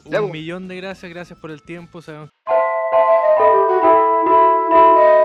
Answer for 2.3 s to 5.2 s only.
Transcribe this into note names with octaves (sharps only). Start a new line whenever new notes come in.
C5 E5 F#5 A5 C6
C5 E5 F#5 A5 C6
E5
D#5
A4 D#5 E5 G5 B5
G4
F#4
E4 A4 E5 G5 B5
E4 F#4 A4 E5 B5
E4 F#4 A4 E5 B5
D#5